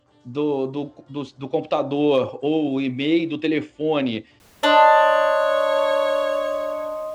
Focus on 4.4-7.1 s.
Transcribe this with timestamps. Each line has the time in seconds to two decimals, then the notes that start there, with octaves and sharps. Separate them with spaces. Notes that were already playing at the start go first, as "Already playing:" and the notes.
4.63 D4 C#5 D#5 C6 D#6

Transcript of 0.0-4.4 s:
do, do, do, do, computador ou o e-mail do telefone